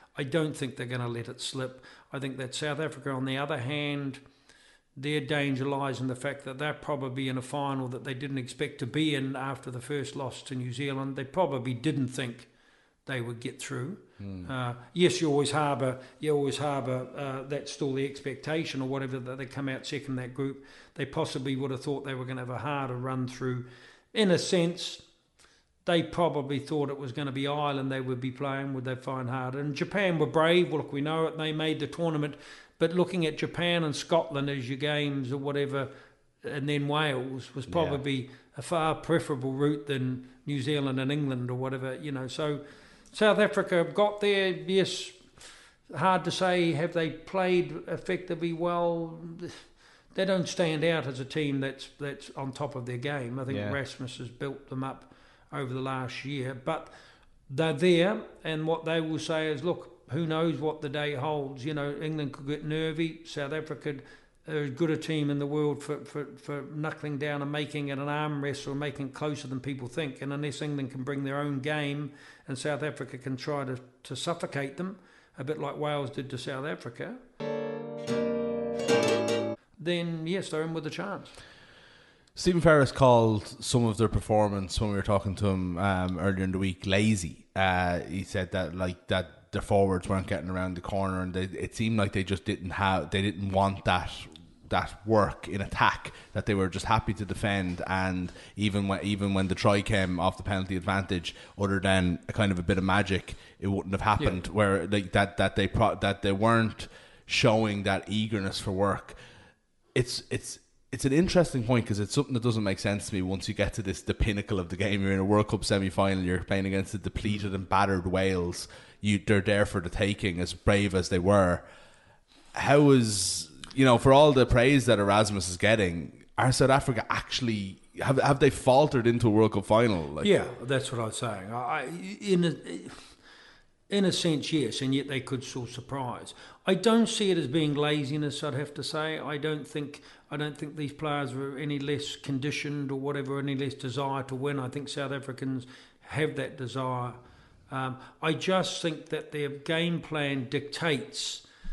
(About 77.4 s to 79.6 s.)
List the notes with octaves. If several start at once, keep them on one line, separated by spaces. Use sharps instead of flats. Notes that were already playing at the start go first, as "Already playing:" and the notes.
Already playing: D3 G3 A#3 A4 C#5
F2 D3 G3 A#3
C#5
A2 G3 C#4 E4 G4 A#4
A4
G4 A#4
G4 A#4